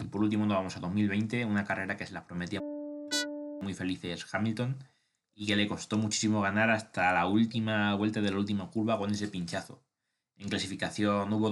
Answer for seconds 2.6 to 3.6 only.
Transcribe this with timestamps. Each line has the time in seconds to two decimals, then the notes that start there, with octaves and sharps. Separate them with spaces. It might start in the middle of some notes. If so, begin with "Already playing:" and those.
Already playing: D4
3.12 D4 B4